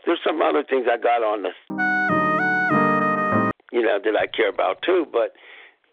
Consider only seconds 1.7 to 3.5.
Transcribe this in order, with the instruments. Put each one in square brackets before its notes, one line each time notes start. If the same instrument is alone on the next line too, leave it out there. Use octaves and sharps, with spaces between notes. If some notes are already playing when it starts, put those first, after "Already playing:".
Already playing: [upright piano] D#3 G3 C4 D#4
[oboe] F#5
[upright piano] D3 F#3 A3 D#4 [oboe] D#5
[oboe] F#5
[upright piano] D3 G3 A#3 [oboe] D#5
[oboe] D#5
D#5
[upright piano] A2 G3 C4 D#4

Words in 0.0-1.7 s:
There's some other things I got on the